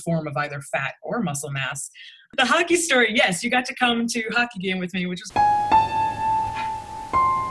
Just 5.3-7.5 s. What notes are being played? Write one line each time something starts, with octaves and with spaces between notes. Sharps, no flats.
G#5
A5
C6